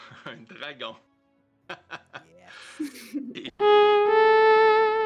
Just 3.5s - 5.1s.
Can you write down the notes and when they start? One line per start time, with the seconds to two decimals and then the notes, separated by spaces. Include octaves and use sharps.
3.61 G#4
4.08 A4